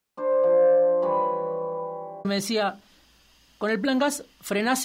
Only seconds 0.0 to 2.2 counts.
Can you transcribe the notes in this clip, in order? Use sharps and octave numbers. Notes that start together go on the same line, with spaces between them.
D4 C5
F3
E3 G3 C#5 B5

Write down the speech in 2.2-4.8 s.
me decía, con el plan gas frenás